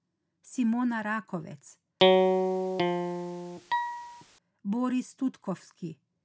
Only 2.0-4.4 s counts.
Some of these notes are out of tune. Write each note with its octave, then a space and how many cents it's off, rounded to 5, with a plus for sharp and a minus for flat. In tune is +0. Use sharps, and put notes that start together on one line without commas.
F#3 +15
F3 +10
A#5 +45